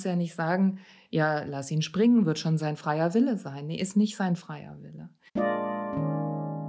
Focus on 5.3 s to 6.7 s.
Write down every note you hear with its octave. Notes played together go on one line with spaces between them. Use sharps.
G#3 A#3 D4 F4 D5 D#5
D#3 C#4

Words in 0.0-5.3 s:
du ja nicht sagen, ja, lass ihn springen, wird schon sein freier Wille sein. Nee, ist nicht sein freier Wille.